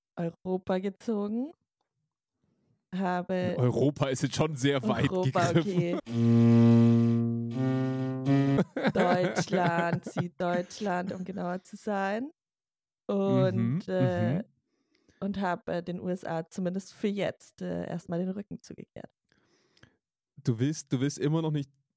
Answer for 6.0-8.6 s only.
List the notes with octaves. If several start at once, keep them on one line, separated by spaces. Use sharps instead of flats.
A#2
C3
C#3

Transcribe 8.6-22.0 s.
okay. Deutschland, Süddeutschland, um genauer zu sein. Und, mhm, äh, mhm. und habe äh, den USA zumindest für jetzt äh, erstmal den Rücken zugekehrt. Du willst, du willst immer noch nicht